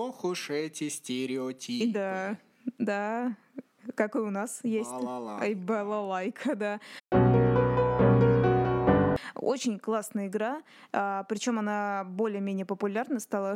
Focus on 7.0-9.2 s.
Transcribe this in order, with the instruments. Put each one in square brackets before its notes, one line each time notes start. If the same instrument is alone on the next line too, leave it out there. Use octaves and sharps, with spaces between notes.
[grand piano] B1 B2 G3 C#4 F#4
A#4
B4
B4
B1 B2 G3 C#4 A#4
A#4
F#4
F#4
G1 F#2 D3 G3 B3 D4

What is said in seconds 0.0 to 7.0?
Ох уж эти стереотипы. Да, да как и у нас есть. Ай, балалайка, да.